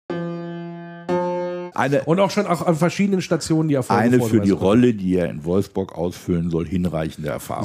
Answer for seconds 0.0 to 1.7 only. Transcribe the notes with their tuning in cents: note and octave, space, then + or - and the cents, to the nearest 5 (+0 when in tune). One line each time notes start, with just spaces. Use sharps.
F3 -40
F3 +25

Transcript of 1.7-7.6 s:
Eine- und auch schon auch an verschiedenen Stationen, die er vorher Eine für die hat. Rolle, die er in Wolfsburg ausfüllen soll, hinreichende Erfahrung.